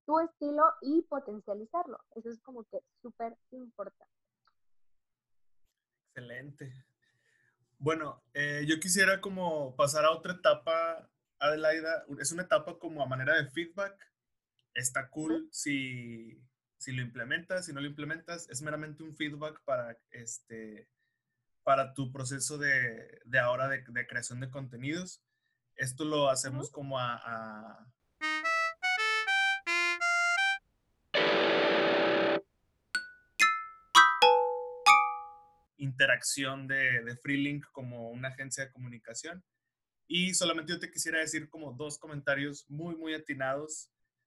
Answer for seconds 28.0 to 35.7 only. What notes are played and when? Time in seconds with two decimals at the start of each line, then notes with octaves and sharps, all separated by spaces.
28.22 D#4
28.44 E5
28.83 F#5
28.98 A4
29.27 G5
29.67 F4
30.01 F5
30.37 G5
31.15 E4 G4 A4 B4 C#5 D5
32.95 F#6
33.40 E6 A6 C7 D#7
33.95 B5 C#6 D#6 E6 G6 B6
34.22 B4 G#5 A5
34.86 G#5 D6 D#6 C#7 D7